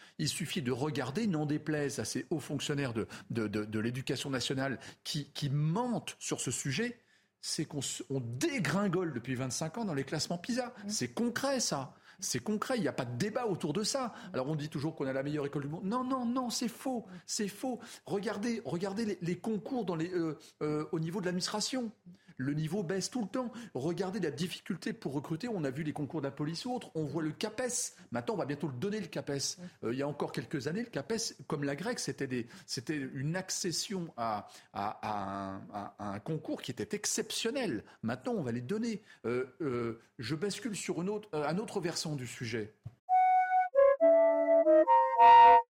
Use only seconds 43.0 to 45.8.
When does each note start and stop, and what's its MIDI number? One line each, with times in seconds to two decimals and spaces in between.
43.09 43.64 78
43.74 43.92 72
43.74 43.92 73
44.00 44.62 62
44.00 44.62 76
44.63 44.82 64
44.63 44.82 75
44.86 45.16 72
44.86 45.16 82
45.17 45.55 71
45.17 45.55 77
45.17 45.55 82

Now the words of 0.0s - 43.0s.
Il suffit de regarder, n'en déplaise à ces hauts fonctionnaires de, de, l'éducation nationale qui, qui mentent sur ce sujet, c'est qu'on dégringole depuis 25 ans dans les classements PISA. Mmh. C'est concret, ça. C'est concret, il n'y a pas de débat autour de ça. Alors on dit toujours qu'on a la meilleure école du monde. Non, non, non, c'est faux, c'est faux. Regardez, regardez les, concours dans les, euh, euh, au niveau de l'administration le niveau baisse tout le temps. Regardez la difficulté pour recruter. On a vu les concours de la police ou autres. On voit le CAPES. Maintenant, on va bientôt le donner, le CAPES. Euh, il y a encore quelques années, le CAPES, comme la grecque, c'était, c'était une accession à, un, concours qui était exceptionnel. Maintenant, on va les donner. Euh, euh, je bascule sur une autre, un autre versant du sujet.